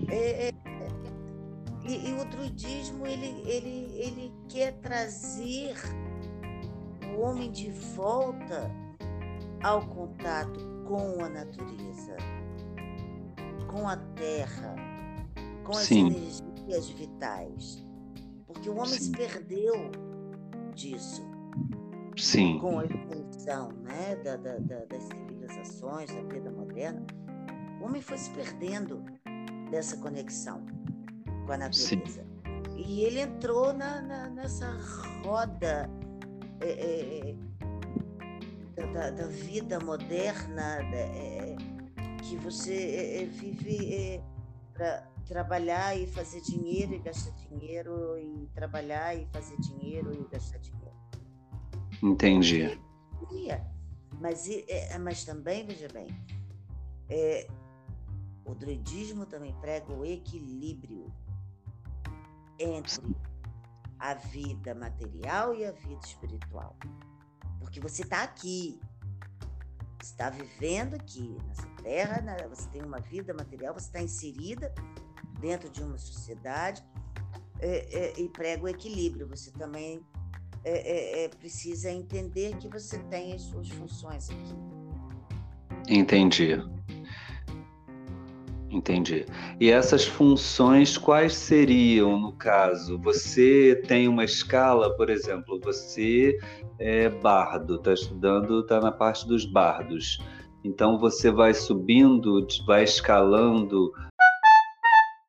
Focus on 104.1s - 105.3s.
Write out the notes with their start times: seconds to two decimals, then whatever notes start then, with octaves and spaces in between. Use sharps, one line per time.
104.20 F#5
104.44 A5
104.84 A#5
104.92 A5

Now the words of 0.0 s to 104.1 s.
É, é, e, e, o druidismo ele, ele, ele quer trazer o homem de volta ao contato com a natureza, com a terra, com as Sim. energias vitais. Porque o homem Sim. se perdeu disso. Sim. Com a evolução né, da, da, da, das civilizações, da vida moderna, o homem foi se perdendo dessa conexão com a natureza. Sim. E ele entrou na, na nessa roda é, é, é da, da, vida moderna é, que você é, é, vive para trabalhar e fazer dinheiro e gastar dinheiro e trabalhar e fazer dinheiro e gastar dinheiro. Entendi. Mas, mas também, veja bem, é, o druidismo também prega o equilíbrio entre a vida material e a vida espiritual. Porque você está aqui, está vivendo aqui nessa terra, né? você tem uma vida material, você está inserida dentro de uma sociedade é, é, e prega o equilíbrio. Você também é, é, é precisa entender que você tem as suas funções aqui. Entendi. Entendi. E essas funções quais seriam no caso? Você tem uma escala, por exemplo, você é bardo, está estudando, está na parte dos bardos. Então você vai subindo, vai escalando